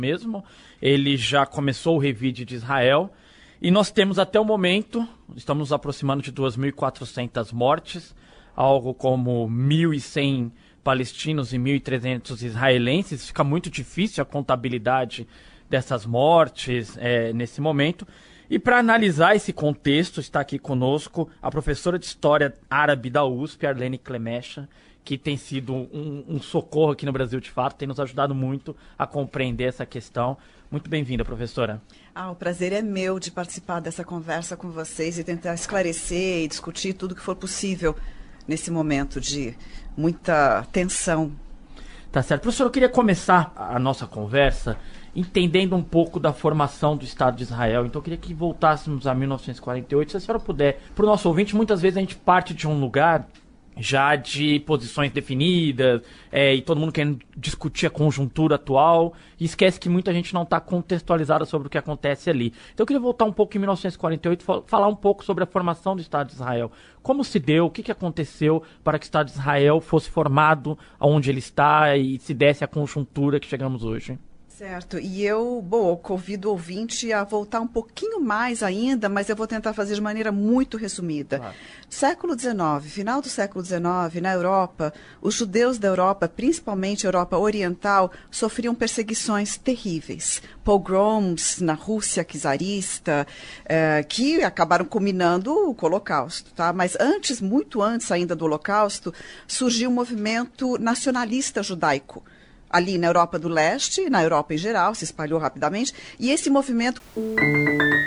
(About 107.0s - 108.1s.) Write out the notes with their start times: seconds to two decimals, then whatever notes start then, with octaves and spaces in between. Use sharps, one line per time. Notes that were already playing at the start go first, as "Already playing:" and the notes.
107.16 A3
107.38 B6
107.41 D3 C7
107.54 C7
107.67 D3 B6
107.80 A6
107.92 A#6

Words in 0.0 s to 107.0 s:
mesmo, ele já começou o revide de Israel. E nós temos até o momento, estamos nos aproximando de 2.400 mortes, algo como 1.100 palestinos e 1.300 israelenses. Fica muito difícil a contabilidade dessas mortes é, nesse momento. E para analisar esse contexto, está aqui conosco a professora de História Árabe da USP, Arlene Clemecha, que tem sido um, um, socorro aqui no Brasil de fato, tem nos ajudado muito a compreender essa questão. Muito bem-vinda, professora. Ah, o prazer é meu de participar dessa conversa com vocês e tentar esclarecer e discutir tudo que for possível nesse momento de muita tensão. Tá certo. Professor, eu queria começar a nossa conversa entendendo um pouco da formação do Estado de Israel. Então eu queria que voltássemos a 1948. Se a senhora puder, para o nosso ouvinte, muitas vezes a gente parte de um lugar já de posições definidas é, e todo mundo querendo discutir a conjuntura atual e esquece que muita gente não está contextualizada sobre o que acontece ali. Então eu queria voltar um pouco em 1948 falar um pouco sobre a formação do Estado de Israel. Como se deu, o que, que aconteceu para que o Estado de Israel fosse formado onde ele está e se desse a conjuntura que chegamos hoje? Certo, e eu, bom, convido o ouvinte a voltar um pouquinho mais ainda, mas eu vou tentar fazer de maneira muito resumida. Claro. Século XIX, final do século XIX, na Europa, os judeus da Europa, principalmente Europa Oriental, sofriam perseguições terríveis. Pogroms na Rússia czarista, eh, que acabaram culminando o Holocausto. Tá? Mas antes, muito antes ainda do Holocausto, surgiu um movimento nacionalista judaico ali na Europa do Leste, na Europa em geral, se espalhou rapidamente, e esse movimento